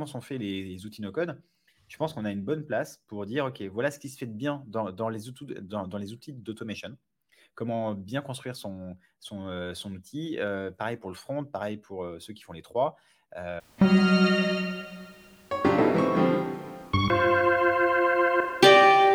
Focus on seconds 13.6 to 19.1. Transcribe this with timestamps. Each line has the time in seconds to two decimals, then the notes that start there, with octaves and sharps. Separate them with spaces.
13.81 F#3 G3 D#5 F6
15.51 C#5
15.64 C#3 F#3 D4 F4 G4
15.78 B2 A3 D#4 E4 A4
15.94 E3 C4 C#6
16.15 D3 F3 G3 C4
16.93 G2 C#6
17.10 F4 C5
18.62 G4 D5 D#5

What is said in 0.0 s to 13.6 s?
sont faits les, outils no-code, je pense qu'on a une bonne place pour dire, OK, voilà ce qui se fait de bien dans, dans les, outils, dans, dans les outils d'automation. Comment bien construire son, son, son outil. pareil pour le front, pareil pour ceux qui font les trois,